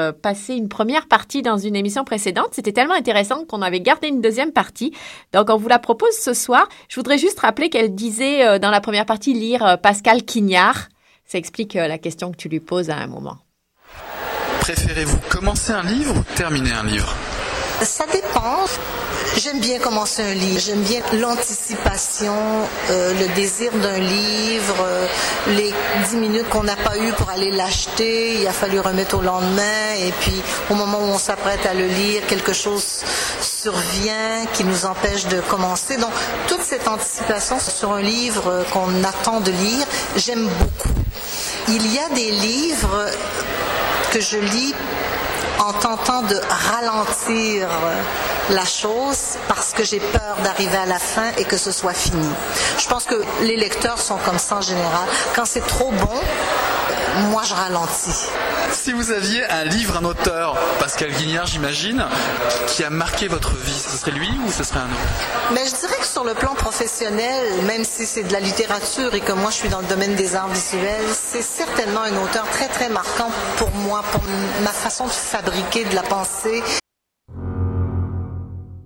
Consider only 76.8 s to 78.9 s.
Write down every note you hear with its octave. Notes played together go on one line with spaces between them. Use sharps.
F1 F#2